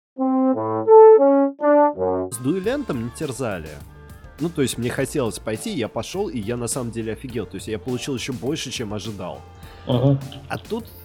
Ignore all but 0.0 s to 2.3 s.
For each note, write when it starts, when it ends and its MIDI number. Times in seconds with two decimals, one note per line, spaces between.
0.18 0.52 60
0.54 0.79 45
0.87 1.18 69
1.18 1.44 61
1.60 1.85 62
1.95 2.21 42